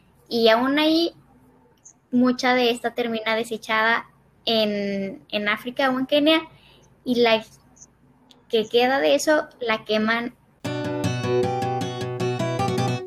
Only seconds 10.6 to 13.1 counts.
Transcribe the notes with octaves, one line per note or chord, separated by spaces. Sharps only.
B2 D4
B2
B2 F#4
B2
B2 G4
B2
B2 F#4
B2
B2 F#4
B2 E4
B2 G4
F#4
B2 G4
F#4